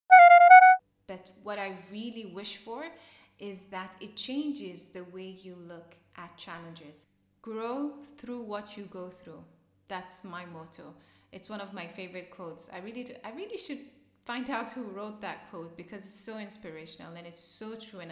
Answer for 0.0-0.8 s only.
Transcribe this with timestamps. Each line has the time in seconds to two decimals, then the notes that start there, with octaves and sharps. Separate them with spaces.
0.12 F#5
0.19 F5
0.29 F5
0.40 F5
0.50 F#5
0.61 F#5